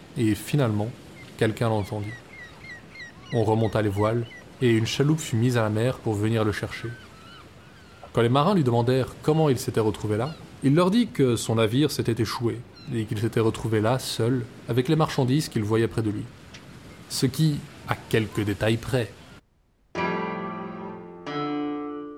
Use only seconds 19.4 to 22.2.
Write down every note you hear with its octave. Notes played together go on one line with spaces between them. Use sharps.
F2 A2 G3 D7
D3